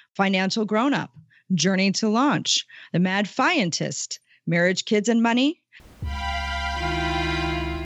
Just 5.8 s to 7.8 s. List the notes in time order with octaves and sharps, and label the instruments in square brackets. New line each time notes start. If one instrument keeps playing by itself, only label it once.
[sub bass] C#2 [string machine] F5 G5 B5
[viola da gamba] D#3 E4 F4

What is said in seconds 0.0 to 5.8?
Financial Grown Up, Journey to Launch, The Mad Fientist, Marriage, Kids, and Money,